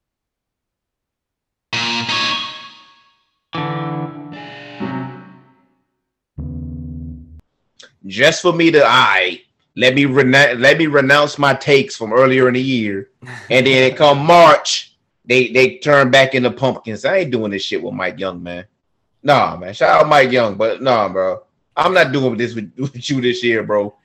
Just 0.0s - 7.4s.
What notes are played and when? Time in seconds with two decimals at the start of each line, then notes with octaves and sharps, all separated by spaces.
1.73 A#2
2.09 D#4 C#5
3.55 D3 E3
4.33 D4 G#4
4.80 C3 F#3
6.38 D#2 C#3 B3